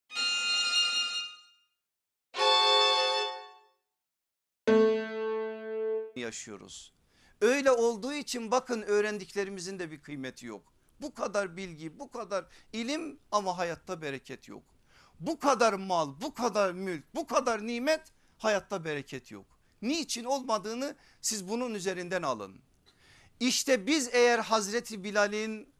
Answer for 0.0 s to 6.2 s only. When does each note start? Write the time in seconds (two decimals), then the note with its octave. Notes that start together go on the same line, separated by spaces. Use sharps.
0.12 D#6 F6
2.34 F#4 G#4 C5 A5
4.67 A3